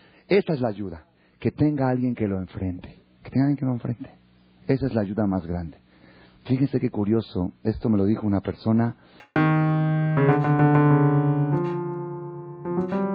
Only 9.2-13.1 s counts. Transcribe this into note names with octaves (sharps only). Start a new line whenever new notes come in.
D#3
C#3
D3
D3
D3
D3
C#3
F3
F3
F#3
G3